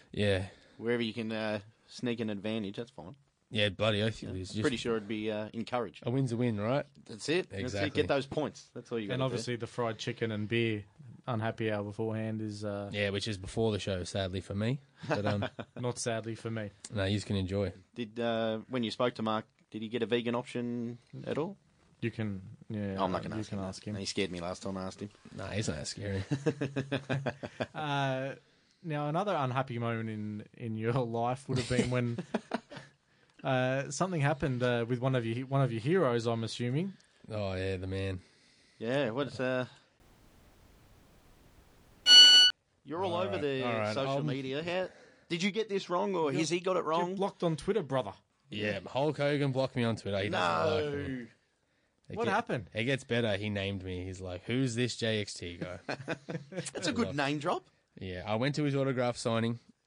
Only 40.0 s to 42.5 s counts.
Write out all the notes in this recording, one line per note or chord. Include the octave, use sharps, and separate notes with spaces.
F#6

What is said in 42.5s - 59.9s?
you're all, All over right, the all right, social um, media. How did you get this wrong, or has he got it You're wrong? blocked on Twitter, brother. Yeah, Hulk Hogan blocked me on Twitter. He doesn't like me. No, It What get- happened? It gets better. He named me. He's like, "Who's this JXT guy?" that's a good name drop. yeah, I went to his autograph signing,